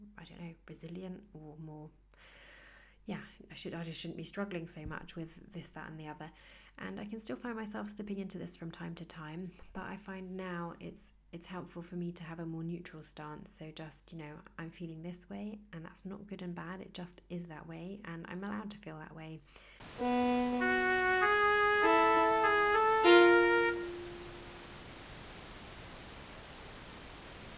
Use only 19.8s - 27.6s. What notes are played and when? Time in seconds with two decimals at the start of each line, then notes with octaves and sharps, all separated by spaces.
20.00 B3
20.60 F#4
21.22 G#4
21.82 E4 A4
22.43 G#4
22.74 A4
23.04 F4 A#4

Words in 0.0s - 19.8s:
I don't know, resilient or more yeah, I should I just shouldn't be struggling so much with this, that and the other. And I can still find myself slipping into this from time to time, but I find now it's it's helpful for me to have a more neutral stance. So just, you know, I'm feeling this way and that's not good and bad, it just is that way and I'm allowed to feel that way.